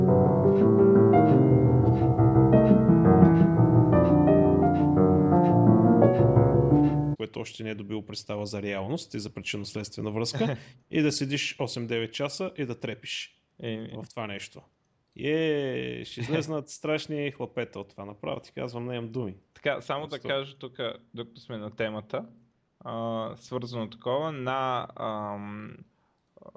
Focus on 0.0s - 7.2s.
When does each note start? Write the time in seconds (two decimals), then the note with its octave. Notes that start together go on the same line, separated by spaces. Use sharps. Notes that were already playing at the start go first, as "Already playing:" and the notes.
Already playing: F#2 C3 F#3
0.08 G1
0.26 G1
0.44 G3
0.61 A2
0.78 G3
0.95 A2
1.13 D#3 F5
1.31 C3
1.49 E1
1.66 E1
1.83 C2
2.01 C2
2.18 C2
2.35 C2
2.53 A3 D#5
2.70 A3
2.88 E3
3.05 F#2
3.22 E3
3.41 E3
3.57 B1
3.75 B1
3.92 F2 D5
4.10 D3
4.27 G3 D#5
4.44 F2
4.62 D3 F5
4.79 D3
4.97 F#2
5.15 D3
5.32 F3
5.50 A#1
5.67 A2
5.85 A#3
6.01 B2 C#5
6.18 C#2
6.36 C#2
6.53 C#2
6.71 D3
6.88 D3